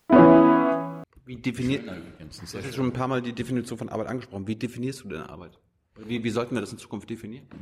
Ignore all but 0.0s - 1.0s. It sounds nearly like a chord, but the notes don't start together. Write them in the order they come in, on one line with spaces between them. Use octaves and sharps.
E4 B3 C#4 E3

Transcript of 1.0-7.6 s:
Wie definiert, du hast jetzt schon ein paar Mal die Definition von Arbeit angesprochen. Wie definierst du denn Arbeit? Wie, wie sollten wir das in Zukunft definieren?